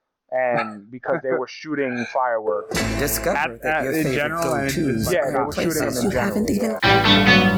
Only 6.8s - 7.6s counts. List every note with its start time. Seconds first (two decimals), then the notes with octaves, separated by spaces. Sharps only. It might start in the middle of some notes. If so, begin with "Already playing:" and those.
6.84 A1 G3
7.05 G2 A3
7.28 F#3 B3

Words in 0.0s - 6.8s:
and because they were shooting fireworks. Discover At- that at- your uh, in favorite general, go-tos just- Yeah, they were shooting places them in you general, haven't even yeah.